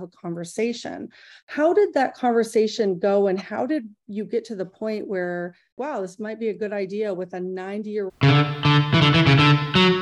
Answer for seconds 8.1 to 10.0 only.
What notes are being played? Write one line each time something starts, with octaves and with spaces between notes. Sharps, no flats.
C#3
D3
D3
E3
D3
E3
C#3
D3
F#3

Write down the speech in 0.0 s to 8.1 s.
a conversation. How did that conversation go and how did you get to the point where, wow, this might be a good idea with a 90 year